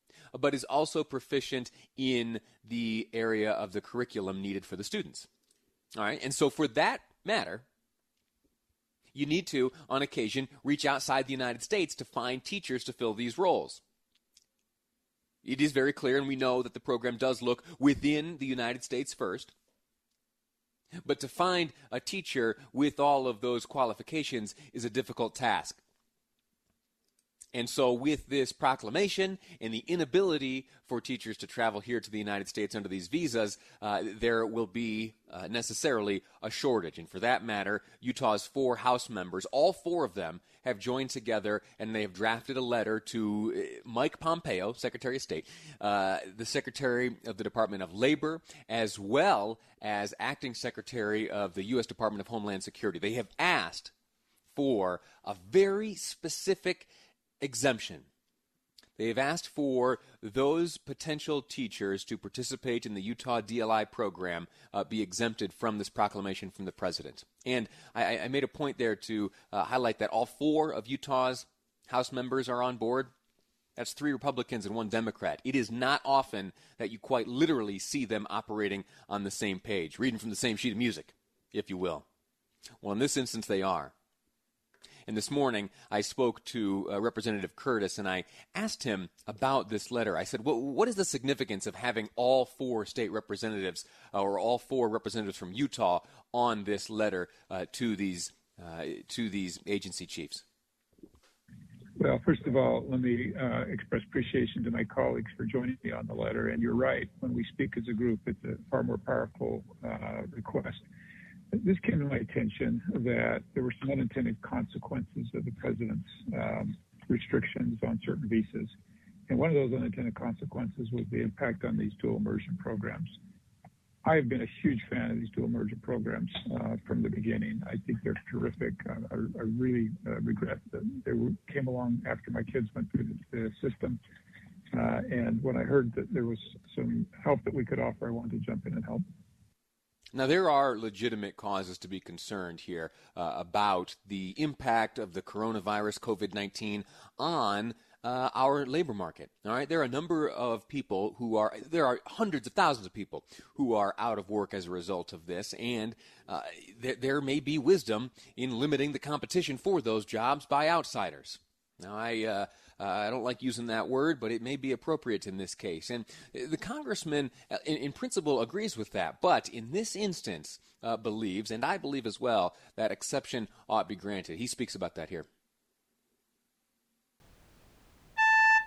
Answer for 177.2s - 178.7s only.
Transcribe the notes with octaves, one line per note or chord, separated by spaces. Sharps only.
A5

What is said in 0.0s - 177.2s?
but is also proficient in the area of the curriculum needed for the students. All right, and so for that matter, you need to, on occasion, reach outside the United States to find teachers to fill these roles. It is very clear, and we know that the program does look within the United States first. But to find a teacher with all of those qualifications is a difficult task. And so, with this proclamation and the inability for teachers to travel here to the United States under these visas, uh, there will be uh, necessarily a shortage. And for that matter, Utah's four House members, all four of them, have joined together and they have drafted a letter to uh, Mike Pompeo, Secretary of State, uh, the Secretary of the Department of Labor, as well as Acting Secretary of the U.S. Department of Homeland Security. They have asked for a very specific exemption. They have asked for those potential teachers to participate in the Utah DLI program uh, be exempted from this proclamation from the president. And I, I made a point there to uh, highlight that all four of Utah's House members are on board. That's three Republicans and one Democrat. It is not often that you quite literally see them operating on the same page, reading from the same sheet of music, if you will. Well, in this instance, they are. And this morning, I spoke to uh, Representative Curtis and I asked him about this letter. I said, well, What is the significance of having all four state representatives uh, or all four representatives from Utah on this letter uh, to, these, uh, to these agency chiefs? Well, first of all, let me uh, express appreciation to my colleagues for joining me on the letter. And you're right, when we speak as a group, it's a far more powerful uh, request this came to my attention that there were some unintended consequences of the president's um, restrictions on certain visas. And one of those unintended consequences was the impact on these dual immersion programs. I have been a huge fan of these dual immersion programs uh, from the beginning. I think they're terrific. I, I, really uh, regret that they came along after my kids went through the, the system. Uh, and when I heard that there was some help that we could offer, I wanted to jump in and help. Now, there are legitimate causes to be concerned here uh, about the impact of the coronavirus, COVID 19, on uh, our labor market. All right, there are a number of people who are there are hundreds of thousands of people who are out of work as a result of this, and uh, th- there may be wisdom in limiting the competition for those jobs by outsiders. Now, I uh, I don't like using that word, but it may be appropriate in this case. And the congressman, uh, in, in principle, agrees with that. But in this instance, uh, believes, and I believe as well, that exception ought be granted. He speaks about that here.